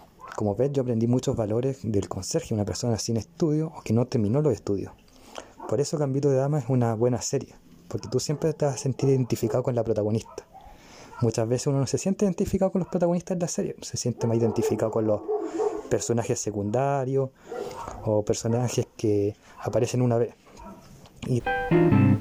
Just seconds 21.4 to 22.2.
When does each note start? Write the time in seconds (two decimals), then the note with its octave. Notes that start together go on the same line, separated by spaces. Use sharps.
21.46 B4 G5
21.71 E3 D4 D#4 F4 F#4
21.91 G#2 C3 G3 C4 D4 A4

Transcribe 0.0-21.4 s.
como Beth, yo aprendí muchos valores del conserje, una persona sin estudio o que no terminó los estudios. Por eso Gambito de Dama es una buena serie porque tú siempre te vas a sentir identificado con la protagonista. Muchas veces uno no se siente identificado con los protagonistas de la serie, se siente más identificado con los personajes secundarios o personajes que aparecen una vez. Y